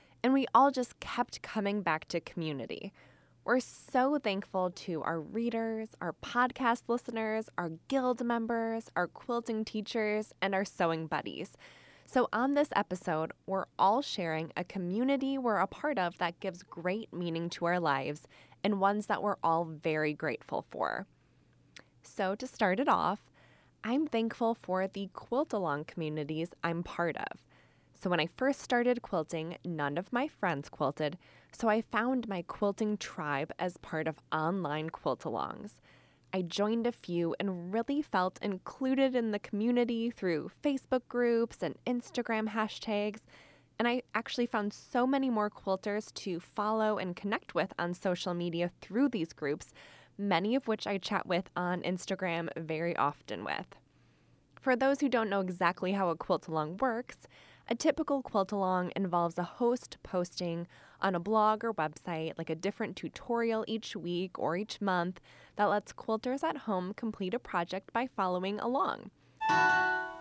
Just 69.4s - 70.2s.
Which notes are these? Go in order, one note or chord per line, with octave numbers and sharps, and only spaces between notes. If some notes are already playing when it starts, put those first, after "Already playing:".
Already playing: A5
E4 F#4
F#4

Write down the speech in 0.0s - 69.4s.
and we all just kept coming back to community. We're so thankful to our readers, our podcast listeners, our guild members, our quilting teachers, and our sewing buddies. So, on this episode, we're all sharing a community we're a part of that gives great meaning to our lives and ones that we're all very grateful for. So, to start it off, I'm thankful for the quilt along communities I'm part of. So, when I first started quilting, none of my friends quilted, so I found my quilting tribe as part of online quilt alongs. I joined a few and really felt included in the community through Facebook groups and Instagram hashtags. And I actually found so many more quilters to follow and connect with on social media through these groups many of which I chat with on Instagram very often with. For those who don't know exactly how a quilt along works, a typical quilt along involves a host posting on a blog or website like a different tutorial each week or each month that lets quilters at home complete a project by following along.